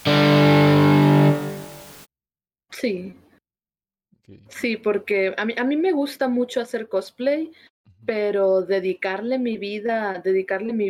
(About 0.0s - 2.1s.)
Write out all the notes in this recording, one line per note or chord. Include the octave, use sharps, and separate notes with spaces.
D3 G3